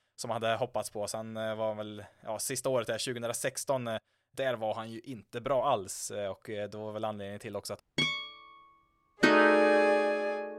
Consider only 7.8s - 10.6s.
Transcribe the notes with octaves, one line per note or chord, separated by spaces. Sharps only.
C#6 D6
A3 D#4 F#4 G#4 D5 G#5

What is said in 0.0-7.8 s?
som han hade hoppats på. Sen var väl, ja, sista året där, 2016, där var han ju inte bra alls och det var väl anledningen till också att